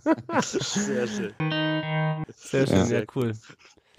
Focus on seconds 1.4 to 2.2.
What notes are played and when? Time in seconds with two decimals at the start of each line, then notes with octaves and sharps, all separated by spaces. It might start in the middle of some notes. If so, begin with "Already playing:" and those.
Already playing: D#3 B4
1.51 D#4
1.83 D#3